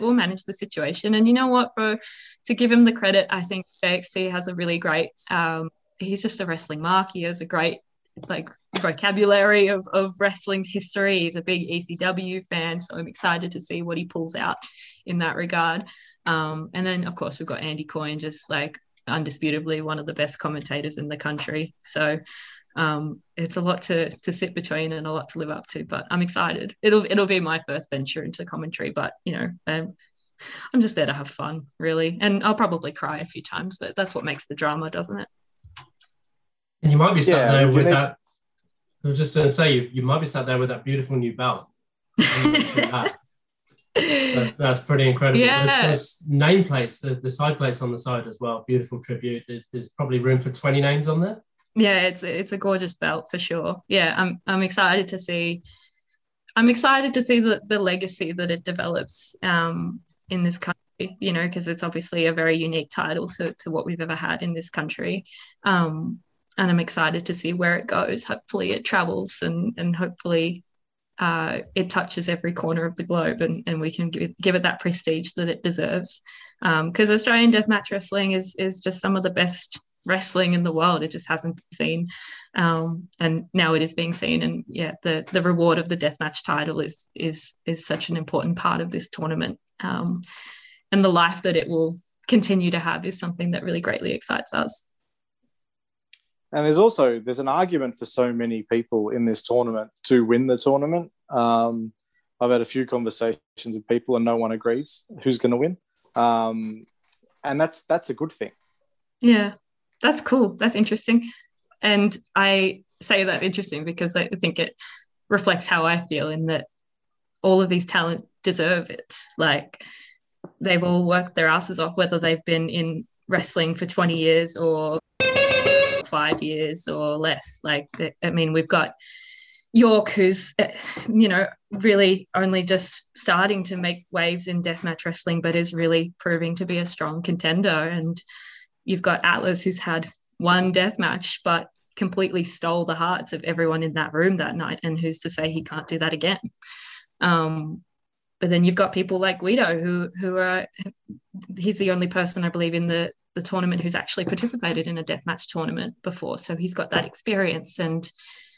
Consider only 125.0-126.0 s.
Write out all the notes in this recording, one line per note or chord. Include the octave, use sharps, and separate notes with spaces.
C5
C#5
C5
C#5